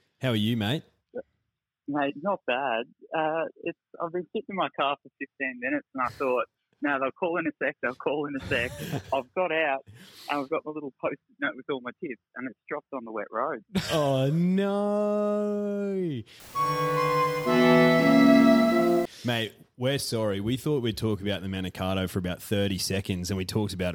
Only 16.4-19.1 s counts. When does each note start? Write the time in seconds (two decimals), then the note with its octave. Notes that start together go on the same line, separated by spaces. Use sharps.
16.55 D3 D#3 B4 C#6
16.96 C6
17.46 B2 E3 A4 E5
17.98 C#2 A#3 C#4
18.71 F3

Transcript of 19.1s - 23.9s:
mate. We're sorry. We thought we'd talk about the Manikato for about thirty seconds, and we talked about